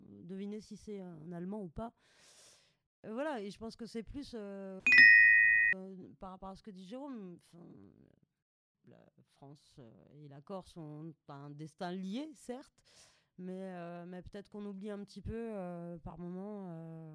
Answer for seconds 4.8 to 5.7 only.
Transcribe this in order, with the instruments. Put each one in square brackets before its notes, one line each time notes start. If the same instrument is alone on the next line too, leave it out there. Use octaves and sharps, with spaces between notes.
[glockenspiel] D#7
B6
A#6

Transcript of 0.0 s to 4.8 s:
deviner si c'est un allemand ou pas. Voilà, et je pense que c'est plus